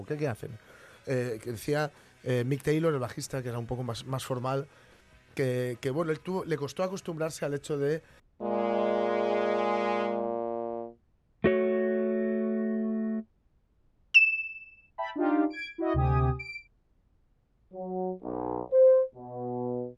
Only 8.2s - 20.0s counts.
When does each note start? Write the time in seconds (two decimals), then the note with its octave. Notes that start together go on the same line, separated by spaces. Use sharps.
8.42 A#2 G#3
11.44 A3 F#4 C#5
14.14 E7
14.98 E5 G5 A5 B5
15.16 D4 D#4 F4 G4
15.50 G#6 D7
15.78 E4 F#4 D#5
15.94 D2 C3 G4 G#5 D#6
16.39 D7
17.73 F#3
18.23 B1
18.71 C5
19.16 B2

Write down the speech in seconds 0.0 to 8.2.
¿Qué, qué hacen? Eh, que decía eh, Mick Taylor, el bajista, que era un poco más, más formal, que, que, bueno, él tuvo, le costó acostumbrarse al hecho de